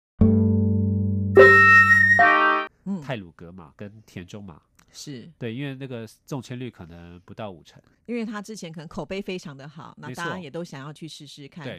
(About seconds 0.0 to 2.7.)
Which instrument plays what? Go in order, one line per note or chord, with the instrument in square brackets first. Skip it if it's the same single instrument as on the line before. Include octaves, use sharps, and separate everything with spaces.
[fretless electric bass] G2 A3
[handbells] G4 C5 [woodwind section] E6 [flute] A#6
[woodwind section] A3 D#4 G4 [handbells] F5